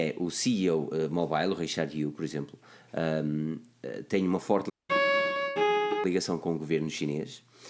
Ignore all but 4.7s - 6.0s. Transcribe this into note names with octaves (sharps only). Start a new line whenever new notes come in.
C#5
G#4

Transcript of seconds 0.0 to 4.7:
é o CEO eh, mobile, o Richard Yu, por exemplo, ahm, eh, tem uma forte